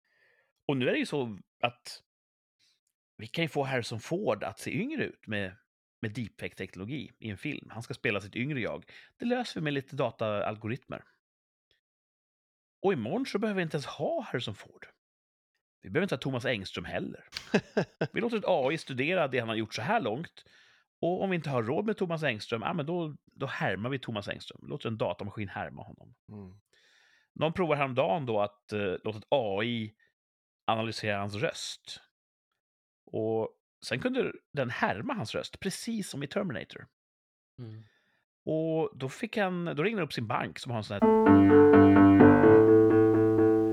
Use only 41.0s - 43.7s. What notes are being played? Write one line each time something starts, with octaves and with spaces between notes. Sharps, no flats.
A3
G2
D3
G2
G2
G1
A2
A2
A2
A2
A2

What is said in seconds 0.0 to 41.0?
Och nu är det ju så att vi kan ju få Harrison Ford att se yngre ut med, med deepfake-teknologi i en film. Han ska spela sitt yngre jag. Det löser vi med lite dataalgoritmer. Och imorgon så behöver vi inte ens ha Harrison Ford. Vi behöver inte ha Thomas Engström heller. Vi låter ett AI studera det han har gjort så här långt. Och om vi inte har råd med Thomas Engström, ja, men då, då härmar vi Thomas Engström. Låter en datamaskin härma honom. Mm. Någon provar häromdagen då att uh, låta ett AI analysera hans röst. Och sen kunde den härma hans röst, precis som i Terminator. Mm. Och då, fick han, då ringde han upp sin bank som har en sån här